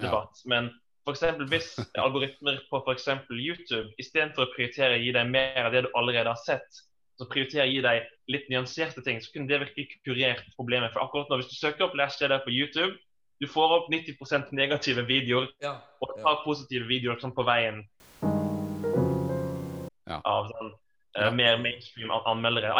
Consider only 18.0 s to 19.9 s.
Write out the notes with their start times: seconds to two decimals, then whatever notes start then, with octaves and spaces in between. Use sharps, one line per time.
18.22 G2 D#3 G#3
18.84 A#4
18.93 F2 C#3 F#3 B4
19.29 C5